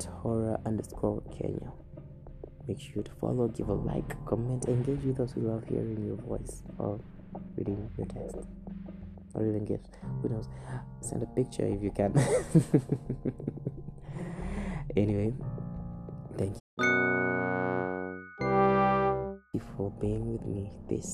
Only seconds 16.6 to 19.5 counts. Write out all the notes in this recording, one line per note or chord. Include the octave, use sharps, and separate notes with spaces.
F#2 B2 D#6 F#6 C#7
C2 G3 G4 B4 C7